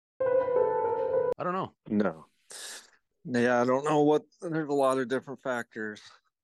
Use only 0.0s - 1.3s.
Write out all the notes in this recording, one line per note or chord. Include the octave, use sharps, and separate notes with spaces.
C5
B4
B4
A4
A#4
C5
A#4
B4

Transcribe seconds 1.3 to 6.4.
I don't know. No. Yeah, I don't know what. There's a lot of different factors.